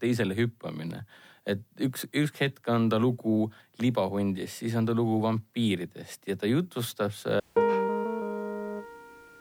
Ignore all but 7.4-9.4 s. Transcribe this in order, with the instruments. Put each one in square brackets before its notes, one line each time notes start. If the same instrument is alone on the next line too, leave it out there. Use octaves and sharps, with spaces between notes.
[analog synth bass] G#3 [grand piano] A#4
[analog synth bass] G3
G#3
A3
G#3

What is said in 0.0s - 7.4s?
teisele hüppamine. et üks, üks hetk on ta lugu libahundist, siis on ta lugu vampiiridest ja ta jutustab,